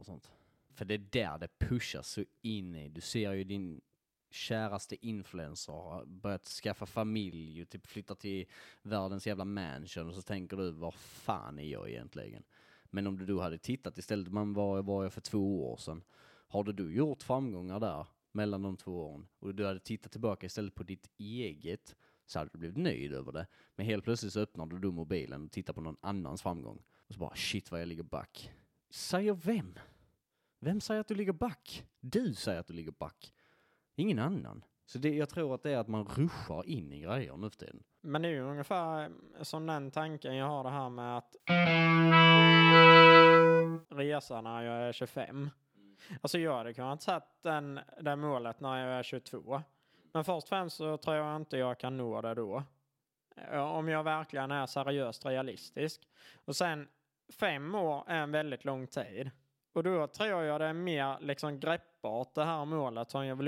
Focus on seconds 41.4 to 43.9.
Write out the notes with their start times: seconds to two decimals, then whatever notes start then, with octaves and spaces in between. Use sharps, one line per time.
41.49 F3
41.66 E3
42.11 E4
42.36 A4
42.71 B4